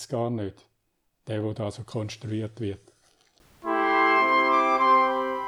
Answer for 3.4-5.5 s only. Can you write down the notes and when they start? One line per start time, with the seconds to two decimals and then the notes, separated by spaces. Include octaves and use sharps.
3.65 A3 E4 G4 C6
4.21 C4 E4 G4
4.50 D6
4.78 C4 G4 C6
5.06 B5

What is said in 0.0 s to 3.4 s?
es gar nicht. Der, der da so konstruiert wird